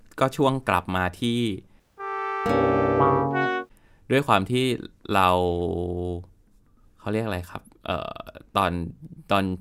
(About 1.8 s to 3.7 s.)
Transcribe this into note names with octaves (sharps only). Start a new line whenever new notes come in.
G4 A4
C2 G2 A#3 C#4
C#3
F#4